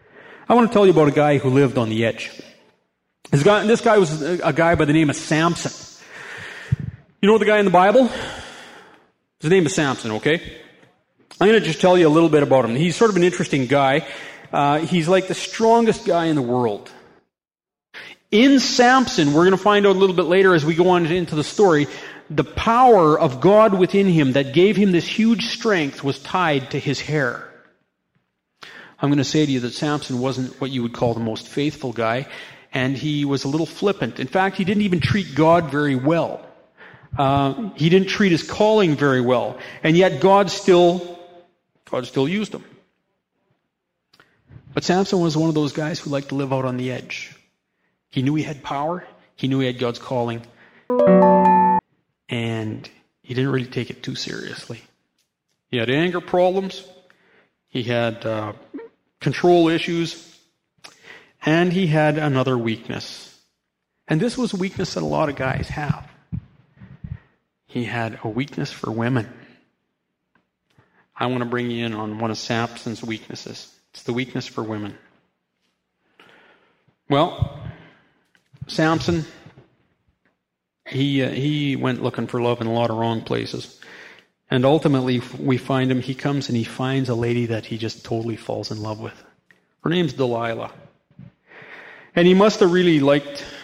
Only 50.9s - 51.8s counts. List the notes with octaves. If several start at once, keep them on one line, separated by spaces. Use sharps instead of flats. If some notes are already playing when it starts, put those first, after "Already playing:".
Already playing: B3
D5
F#3
A5
A5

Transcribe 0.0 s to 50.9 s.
I want to tell you about a guy who lived on the edge. This guy, this guy was a guy by the name of Samson. You know the guy in the Bible? His name is Samson, okay? I'm going to just tell you a little bit about him. He's sort of an interesting guy. Uh, he's like the strongest guy in the world. In Samson, we're going to find out a little bit later as we go on into the story, the power of God within him that gave him this huge strength was tied to his hair. I'm going to say to you that Samson wasn't what you would call the most faithful guy, and he was a little flippant. In fact, he didn't even treat God very well. Uh, he didn't treat his calling very well, and yet God still, God still used him. But Samson was one of those guys who liked to live out on the edge. He knew he had power. He knew he had God's calling.